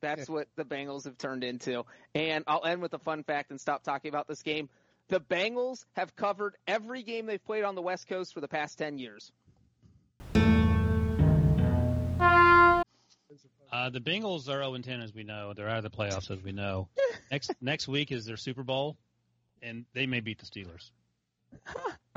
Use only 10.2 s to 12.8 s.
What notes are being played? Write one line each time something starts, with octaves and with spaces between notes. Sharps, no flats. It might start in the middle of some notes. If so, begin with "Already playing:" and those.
E2 G2 A#2 A3
C#2 G2 D#3
F2 B2
F4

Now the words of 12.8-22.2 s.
uh, the Bengals are 0 10 as we know. They're out of the playoffs as we know. next next week is their Super Bowl, and they may beat the Steelers.